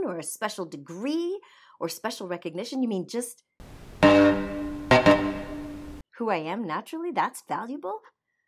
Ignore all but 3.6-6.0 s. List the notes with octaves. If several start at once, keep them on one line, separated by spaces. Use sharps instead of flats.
G2
B2
G2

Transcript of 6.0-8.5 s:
who I am naturally? That's valuable?"